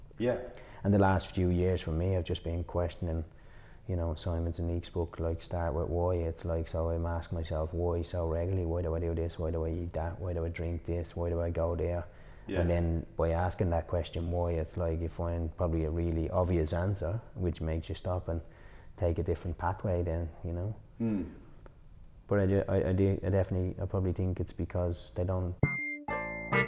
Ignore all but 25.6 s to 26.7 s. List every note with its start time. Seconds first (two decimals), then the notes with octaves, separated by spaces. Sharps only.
25.63 C3 F3 A3 C7
25.78 D4
26.08 A1 C5 D5 A5 C7
26.52 C2 G3 A4 A#4 D5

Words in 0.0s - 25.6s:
yeah, And the last few years for me, I've just been questioning, you know, Simon Sinek's book, like Start With Why. It's like, so I'm asking myself, why so regularly? Why do I do this? Why do I eat that? Why do I drink this? Why do I go there? Yeah. And then by asking that question, why, it's like you find probably a really obvious answer, which makes you stop and take a different pathway then, you know? Hmm. But I, do, I, I, do, I definitely, I probably think it's because they don't,